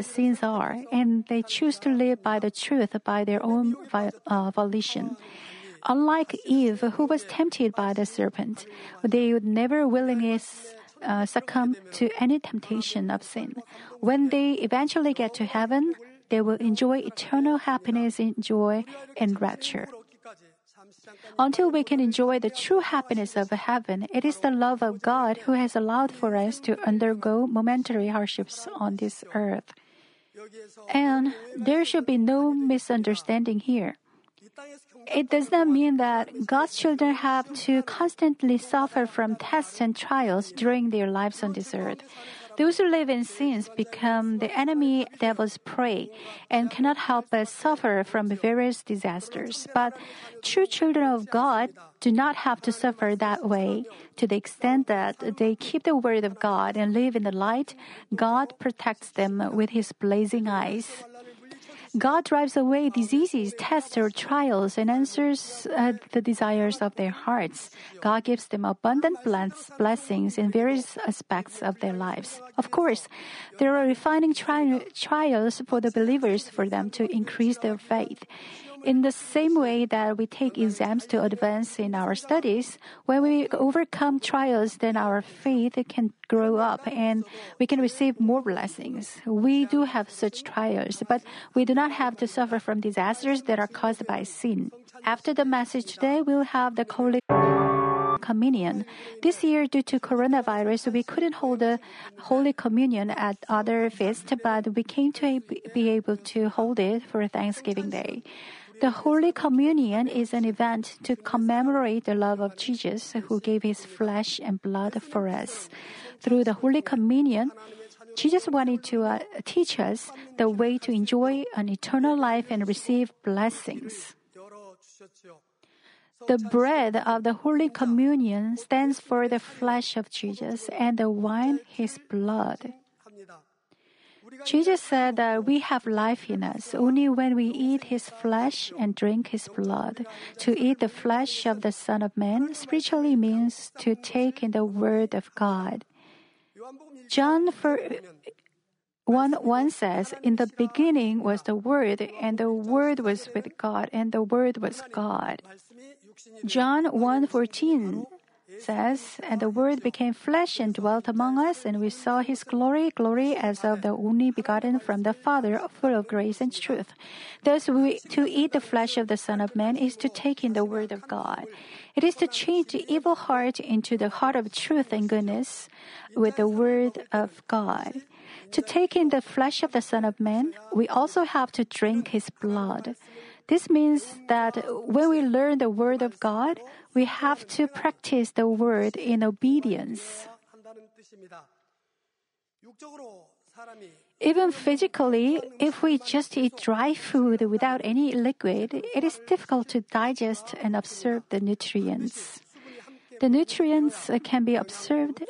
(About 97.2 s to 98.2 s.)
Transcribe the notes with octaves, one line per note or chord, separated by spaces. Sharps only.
D2 C#3 G3 D4 A4 C#6
D6
C#6
D6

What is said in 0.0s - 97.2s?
sins are, and they choose to live by the truth by their own uh, volition. Unlike Eve, who was tempted by the serpent, they would never willingly uh, succumb to any temptation of sin. When they eventually get to heaven, they will enjoy eternal happiness in joy and rapture. Until we can enjoy the true happiness of heaven, it is the love of God who has allowed for us to undergo momentary hardships on this earth. And there should be no misunderstanding here. It does not mean that God's children have to constantly suffer from tests and trials during their lives on this earth. Those who live in sins become the enemy devil's prey and cannot help but suffer from various disasters. But true children of God do not have to suffer that way. To the extent that they keep the word of God and live in the light, God protects them with his blazing eyes. God drives away diseases, tests, or trials and answers uh, the desires of their hearts. God gives them abundant bless- blessings in various aspects of their lives. Of course, there are refining tri- trials for the believers for them to increase their faith. In the same way that we take exams to advance in our studies, when we overcome trials, then our faith can grow up and we can receive more blessings. We do have such trials, but we do not have to suffer from disasters that are caused by sin. After the message today, we'll have the Holy